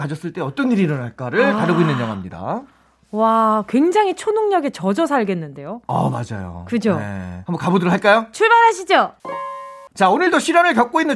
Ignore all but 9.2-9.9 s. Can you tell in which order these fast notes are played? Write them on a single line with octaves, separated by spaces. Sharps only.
C6 C#5 A#5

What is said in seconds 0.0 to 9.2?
가졌을 때 어떤 일이 일어날까를 아. 다루고 있는 영화입니다. 와, 굉장히 초능력에 젖어 살겠는데요? 아, 맞아요. 그죠? 네. 한번 가보도록 할까요? 출발하시죠!